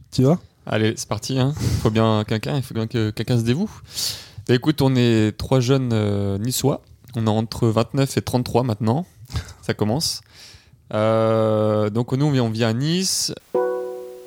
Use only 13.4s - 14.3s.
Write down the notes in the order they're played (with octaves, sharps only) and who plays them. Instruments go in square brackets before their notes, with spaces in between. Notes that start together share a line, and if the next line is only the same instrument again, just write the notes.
[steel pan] F#4 B4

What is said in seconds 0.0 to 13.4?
Tu vas? Allez, c'est parti. Hein. Faut bien quelqu'un, il faut bien que quelqu'un se dévoue. Bah, écoute, on est trois jeunes euh, niçois. On est entre 29 et 33 maintenant. Ça commence. Euh, donc nous on vit à Nice.